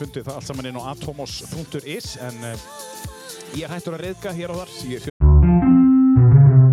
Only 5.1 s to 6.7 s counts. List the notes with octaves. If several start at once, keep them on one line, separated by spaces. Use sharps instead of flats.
D2
F3
C4
B2
C#3
C3